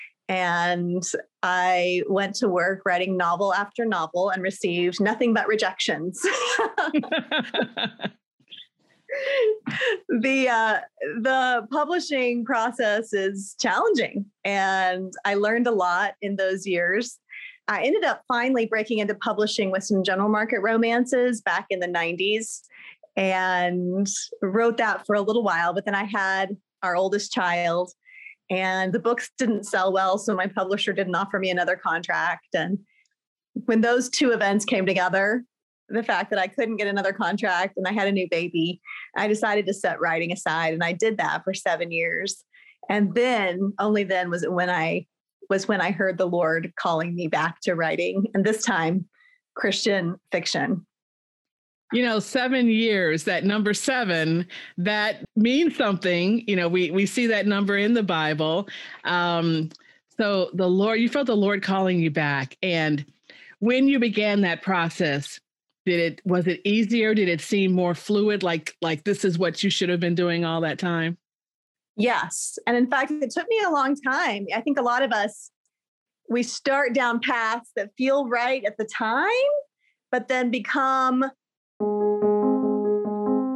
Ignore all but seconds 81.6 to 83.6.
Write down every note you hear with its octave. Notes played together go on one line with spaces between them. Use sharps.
G#3
G#4
G#3
C4
G#3
G#4
G#3
C4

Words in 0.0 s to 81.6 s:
And I went to work writing novel after novel and received nothing but rejections. the uh, the publishing process is challenging, and I learned a lot in those years. I ended up finally breaking into publishing with some general market romances back in the 90s and wrote that for a little while. But then I had our oldest child, and the books didn't sell well. So my publisher didn't offer me another contract. And when those two events came together, the fact that I couldn't get another contract and I had a new baby, I decided to set writing aside. And I did that for seven years. And then, only then was it when I was when I heard the Lord calling me back to writing, and this time Christian fiction. You know, seven years, that number seven, that means something. You know, we we see that number in the Bible. Um, so the Lord, you felt the Lord calling you back. And when you began that process, did it was it easier? Did it seem more fluid? Like like this is what you should have been doing all that time? Yes. And in fact, it took me a long time. I think a lot of us, we start down paths that feel right at the time, but then become